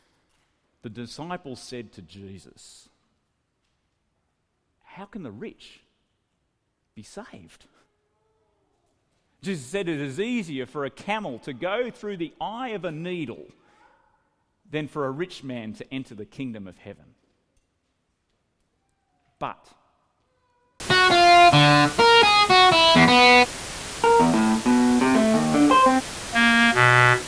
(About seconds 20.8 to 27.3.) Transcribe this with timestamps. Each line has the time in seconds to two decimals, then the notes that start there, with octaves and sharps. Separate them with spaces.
20.90 F#4
21.11 F4
21.53 D3
21.99 A#4
22.23 G#4
22.50 F#4
22.72 E4
22.96 E2
23.08 B3
24.04 A#4
24.20 E2
24.34 A2
24.66 B2
25.01 C3
25.15 A3
25.34 D#2
25.54 D3
25.71 C5
25.86 C4
26.34 A#3
26.74 B2